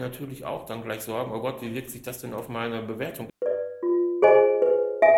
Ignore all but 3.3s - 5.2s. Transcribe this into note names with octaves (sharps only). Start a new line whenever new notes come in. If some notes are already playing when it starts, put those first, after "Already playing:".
B4 D5
F4
G#4 C5 D#5 G#5
B4
E5 G#5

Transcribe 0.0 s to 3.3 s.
natürlich auch dann gleich Sorgen, oh Gott, wie wirkt sich das denn auf meine Bewertung